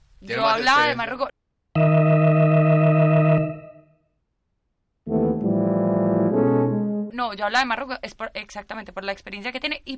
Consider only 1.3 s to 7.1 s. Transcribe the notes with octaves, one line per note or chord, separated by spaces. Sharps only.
D#3 D#5 E5
D#2 C3 E3 A3 B3
A2 E3 F3 G3
B2 G#3 C#4 D#4 A4
G#3